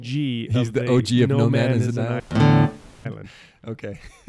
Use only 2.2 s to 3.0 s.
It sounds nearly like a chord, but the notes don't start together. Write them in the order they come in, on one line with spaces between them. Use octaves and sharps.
E2 A2 D3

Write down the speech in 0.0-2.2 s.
He's of the OG of no, man, is an island.